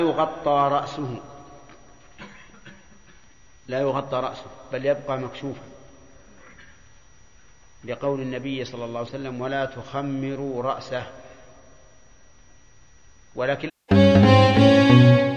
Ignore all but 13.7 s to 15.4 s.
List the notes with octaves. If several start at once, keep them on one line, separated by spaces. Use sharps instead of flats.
G2 C#4
G2
G#2 C4
A2 C#4
B2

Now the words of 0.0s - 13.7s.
يغطى رأسه. لا يغطى رأسه بل يبقى مكشوفا. لقول النبي صلى الله عليه وسلم ولا تخمروا رأسه. ولكن